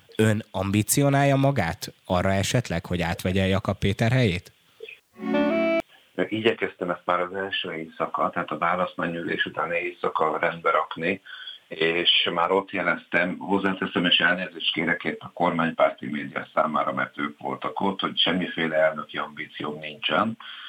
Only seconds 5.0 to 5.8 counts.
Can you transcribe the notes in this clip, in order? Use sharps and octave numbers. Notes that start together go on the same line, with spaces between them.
F#3 A3 C#4 F#4
D4
E4